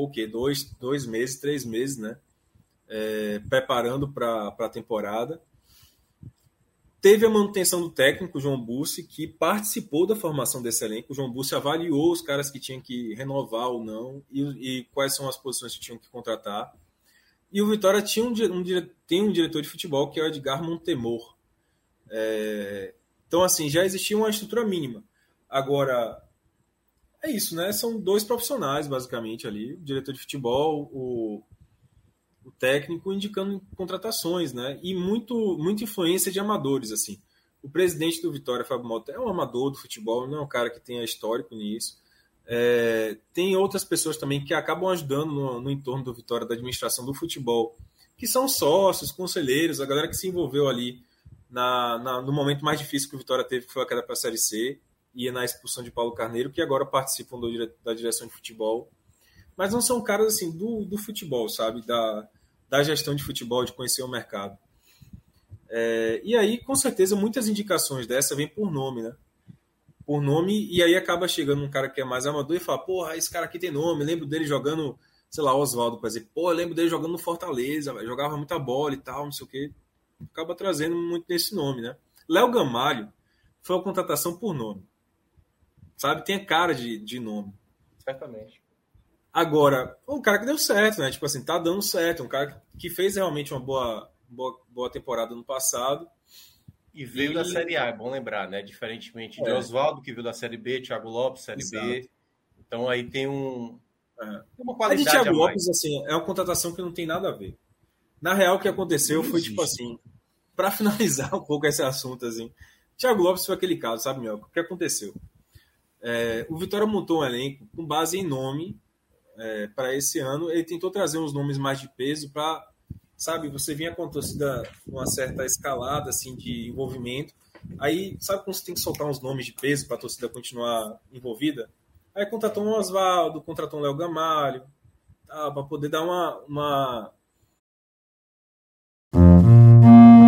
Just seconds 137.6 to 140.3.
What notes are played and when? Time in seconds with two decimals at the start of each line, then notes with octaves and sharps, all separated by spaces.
139.15 F2
139.45 A#2
139.85 A#3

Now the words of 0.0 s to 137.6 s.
o quê? Dois, dois meses, três meses, né? É, preparando para a temporada. Teve a manutenção do técnico, João Bussi, que participou da formação desse elenco. O João Bussi avaliou os caras que tinham que renovar ou não e, e quais são as posições que tinham que contratar. E o Vitória tinha um, um, tem um diretor de futebol que é o Edgar Montemor. É, então, assim, já existia uma estrutura mínima. Agora, é isso, né? São dois profissionais, basicamente, ali. O diretor de futebol, o o técnico indicando contratações, né? E muito, muita influência de amadores, assim. O presidente do Vitória, Fábio Mota, é um amador do futebol, não é um cara que tenha histórico nisso. É, tem outras pessoas também que acabam ajudando no, no, entorno do Vitória, da administração do futebol, que são sócios, conselheiros, a galera que se envolveu ali na, na, no momento mais difícil que o Vitória teve, que foi a queda para a Série C, e na expulsão de Paulo Carneiro, que agora participam do, da direção de futebol. Mas não são caras assim do, do futebol, sabe? Da, da gestão de futebol, de conhecer o mercado. É, e aí, com certeza, muitas indicações dessa vêm por nome, né? Por nome, e aí acaba chegando um cara que é mais amador e fala, porra, esse cara aqui tem nome, lembro dele jogando, sei lá, Oswaldo, por exemplo, pô, lembro dele jogando no Fortaleza, véio, jogava muita bola e tal, não sei o quê. Acaba trazendo muito nesse nome, né? Léo Gamalho foi uma contratação por nome. Sabe? Tem a cara de, de nome. Certamente. Agora, um cara que deu certo, né? Tipo assim, tá dando certo. Um cara que fez realmente uma boa, boa, boa temporada no passado. E veio e... da Série A, é bom lembrar, né? Diferentemente de é. Oswaldo, que veio da Série B, Thiago Lopes, Série Exato. B. Então aí tem um. É. uma qualidade. A de Thiago Lopes, assim, é uma contratação que não tem nada a ver. Na real, o que aconteceu não foi, tipo existe. tipo assim, para finalizar um pouco esse assunto, assim. Thiago Lopes foi aquele caso, sabe, Mioca? O que aconteceu? É, o Vitória montou um elenco com base em nome é, para esse ano. Ele tentou trazer uns nomes mais de peso para, sabe, você vinha com a torcida uma certa escalada assim de envolvimento. Aí, sabe quando você tem que soltar uns nomes de peso para a torcida continuar envolvida? Aí contratou um Oswaldo, contratou um Léo Gamalho, tá, para poder dar uma, uma,